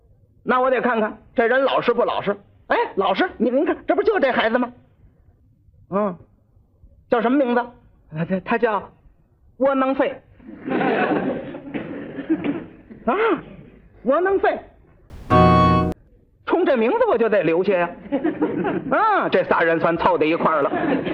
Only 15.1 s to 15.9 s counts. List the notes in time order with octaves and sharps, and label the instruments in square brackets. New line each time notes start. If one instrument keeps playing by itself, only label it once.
[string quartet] F2 F#4 [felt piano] B2 [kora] D#3 B3 D#4 [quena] C#6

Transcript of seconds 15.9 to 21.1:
冲这名字我就得留下呀。啊，这仨人算凑在一块儿了。